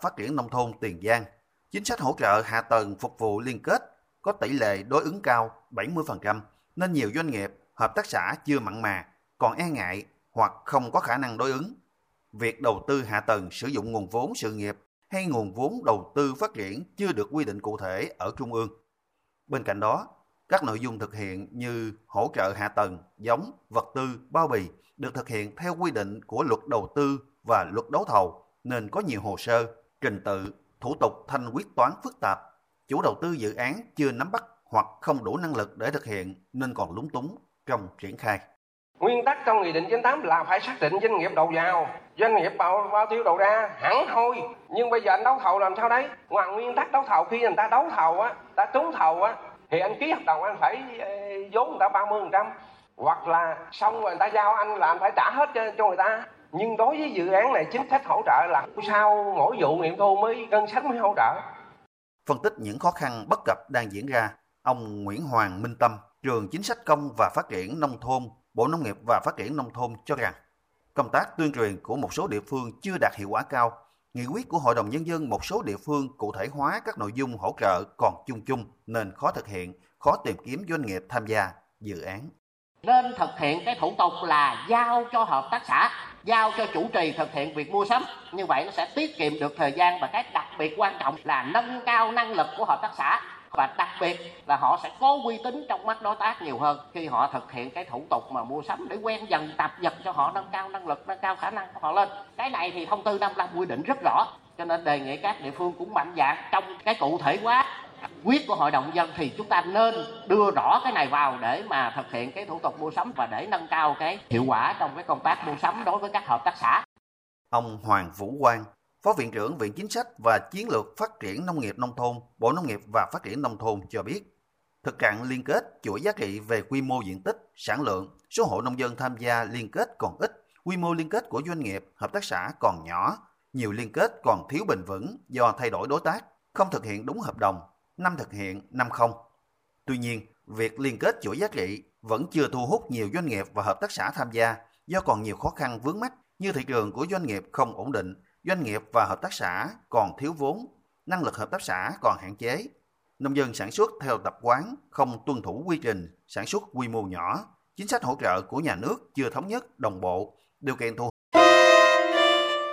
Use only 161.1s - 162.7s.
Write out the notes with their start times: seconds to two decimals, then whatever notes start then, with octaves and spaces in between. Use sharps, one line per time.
161.35 E4 F4 C5 D#5
162.14 D5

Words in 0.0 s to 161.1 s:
Phát triển Nông thôn Tiền Giang, chính sách hỗ trợ hạ tầng phục vụ liên kết có tỷ lệ đối ứng cao 70%, nên nhiều doanh nghiệp, hợp tác xã chưa mặn mà, còn e ngại hoặc không có khả năng đối ứng. Việc đầu tư hạ tầng sử dụng nguồn vốn sự nghiệp hay nguồn vốn đầu tư phát triển chưa được quy định cụ thể ở Trung ương. Bên cạnh đó, các nội dung thực hiện như hỗ trợ hạ tầng, giống, vật tư, bao bì được thực hiện theo quy định của luật đầu tư và luật đấu thầu nên có nhiều hồ sơ, trình tự, thủ tục thanh quyết toán phức tạp. Chủ đầu tư dự án chưa nắm bắt hoặc không đủ năng lực để thực hiện nên còn lúng túng trong triển khai. Nguyên tắc trong Nghị định 98 là phải xác định doanh nghiệp đầu vào, doanh nghiệp bao, bao tiêu đầu ra, hẳn thôi. Nhưng bây giờ anh đấu thầu làm sao đấy? Ngoài nguyên tắc đấu thầu khi người ta đấu thầu á, ta trúng thầu á, thì anh ký hợp đồng anh phải ờ, vốn người ta 30%. Hoặc là xong rồi người ta giao anh là anh phải trả hết cho, cho người ta nhưng đối với dự án này chính sách hỗ trợ là sau mỗi vụ nghiệm thu mới ngân sách mới hỗ trợ phân tích những khó khăn bất cập đang diễn ra ông Nguyễn Hoàng Minh Tâm trường chính sách công và phát triển nông thôn Bộ Nông nghiệp và Phát triển nông thôn cho rằng công tác tuyên truyền của một số địa phương chưa đạt hiệu quả cao nghị quyết của Hội đồng Nhân dân một số địa phương cụ thể hóa các nội dung hỗ trợ còn chung chung nên khó thực hiện, khó tìm kiếm doanh nghiệp tham gia dự án. Nên thực hiện cái thủ tục là giao cho hợp tác xã giao cho chủ trì thực hiện việc mua sắm. Như vậy nó sẽ tiết kiệm được thời gian và cái đặc biệt quan trọng là nâng cao năng lực của hợp tác xã và đặc biệt là họ sẽ có uy tín trong mắt đối tác nhiều hơn khi họ thực hiện cái thủ tục mà mua sắm để quen dần tập dật cho họ nâng cao năng lực nâng cao khả năng của họ lên cái này thì thông tư 55 quy định rất rõ cho nên đề nghị các địa phương cũng mạnh dạn trong cái cụ thể hóa quyết của hội đồng dân thì chúng ta nên đưa rõ cái này vào để mà thực hiện cái thủ tục mua sắm và để nâng cao cái hiệu quả trong cái công tác mua sắm đối với các hợp tác xã. Ông Hoàng Vũ Quang, Phó Viện trưởng Viện Chính sách và Chiến lược Phát triển Nông nghiệp Nông thôn, Bộ Nông nghiệp và Phát triển Nông thôn cho biết, thực trạng liên kết chuỗi giá trị về quy mô diện tích, sản lượng, số hộ nông dân tham gia liên kết còn ít, quy mô liên kết của doanh nghiệp, hợp tác xã còn nhỏ, nhiều liên kết còn thiếu bền vững do thay đổi đối tác, không thực hiện đúng hợp đồng, năm thực hiện, năm không. Tuy nhiên, việc liên kết chuỗi giá trị vẫn chưa thu hút nhiều doanh nghiệp và hợp tác xã tham gia do còn nhiều khó khăn vướng mắt như thị trường của doanh nghiệp không ổn định, doanh nghiệp và hợp tác xã còn thiếu vốn, năng lực hợp tác xã còn hạn chế. Nông dân sản xuất theo tập quán, không tuân thủ quy trình, sản xuất quy mô nhỏ, chính sách hỗ trợ của nhà nước chưa thống nhất, đồng bộ, điều kiện thụ